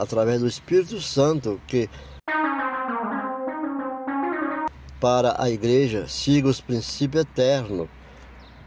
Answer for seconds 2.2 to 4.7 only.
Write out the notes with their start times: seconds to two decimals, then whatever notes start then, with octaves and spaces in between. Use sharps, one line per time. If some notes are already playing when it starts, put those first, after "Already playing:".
2.28 D#4
2.43 C#4
2.58 C4
2.73 C4
2.88 A#3
3.03 G#3
3.11 C#4
3.17 C4
3.47 D#4
3.63 C#4
3.78 C4
4.07 C#4
4.23 F4
4.32 D#4
4.41 C#4
4.50 D#4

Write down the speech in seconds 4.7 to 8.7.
para a igreja siga os princípios eternos.